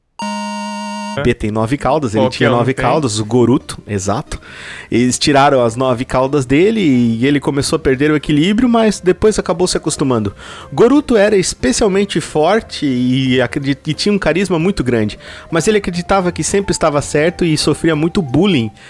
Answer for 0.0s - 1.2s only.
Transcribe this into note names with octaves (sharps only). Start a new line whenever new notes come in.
G#3 A#5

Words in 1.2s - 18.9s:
bebê tem nove caudas, ele Qualquer tinha um nove tem. caudas, o Goruto, exato. Eles tiraram as nove caudas dele e ele começou a perder o equilíbrio, mas depois acabou se acostumando. Goruto era especialmente forte e, acredit- e tinha um carisma muito grande, mas ele acreditava que sempre estava certo e sofria muito bullying